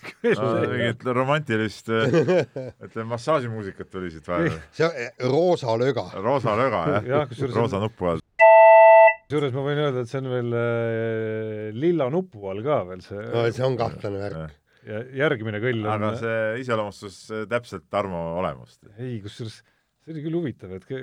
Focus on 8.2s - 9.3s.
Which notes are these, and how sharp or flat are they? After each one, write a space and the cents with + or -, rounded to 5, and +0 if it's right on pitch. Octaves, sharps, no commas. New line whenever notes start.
E5 +0 A5 +15